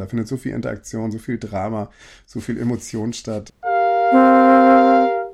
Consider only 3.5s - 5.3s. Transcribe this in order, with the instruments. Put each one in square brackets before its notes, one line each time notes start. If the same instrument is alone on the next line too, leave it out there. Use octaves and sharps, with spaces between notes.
[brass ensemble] G4 A#4 F5
[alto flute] C4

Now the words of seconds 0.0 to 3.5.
Da findet so viel Interaktion, so viel Drama, so viel Emotion statt.